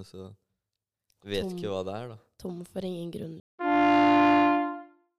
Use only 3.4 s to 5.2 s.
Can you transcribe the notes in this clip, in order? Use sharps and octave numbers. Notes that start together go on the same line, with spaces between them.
D4 F4